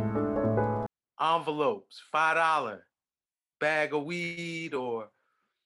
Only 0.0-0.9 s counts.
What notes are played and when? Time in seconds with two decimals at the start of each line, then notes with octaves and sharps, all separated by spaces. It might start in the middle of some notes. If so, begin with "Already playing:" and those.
Already playing: A2 G#3 A4
0.15 D4 A4
0.36 A4 C#5
0.43 A2
0.57 G#4 B4